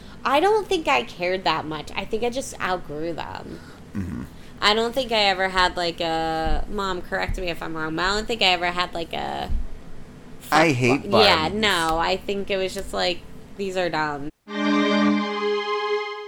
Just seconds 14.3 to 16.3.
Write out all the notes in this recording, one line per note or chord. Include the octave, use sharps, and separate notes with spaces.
G#3 D4 C6 D6 G6 A#6
G#4 C6